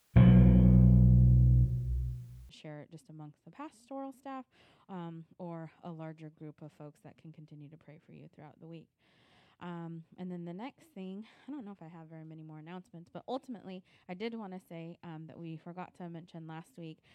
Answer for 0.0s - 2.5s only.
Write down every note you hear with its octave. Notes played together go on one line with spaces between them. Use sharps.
B1 B2 F3 F#3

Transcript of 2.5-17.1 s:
share it just amongst the pastoral staff um, or a larger group of folks that can continue to pray for you throughout the week. Um, and then the next thing, I don't know if I have very many more announcements, but ultimately, I did want to say um, that we forgot to mention last week